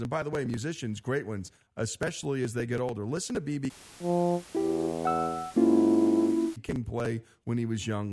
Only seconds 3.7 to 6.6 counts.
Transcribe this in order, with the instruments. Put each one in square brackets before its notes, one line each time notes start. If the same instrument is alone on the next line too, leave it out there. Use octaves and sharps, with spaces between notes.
[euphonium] F3
[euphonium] E2 [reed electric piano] E4 G4
[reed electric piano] F#5 E6
[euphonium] G#2 [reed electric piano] A#3 C#4 F4 [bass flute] E4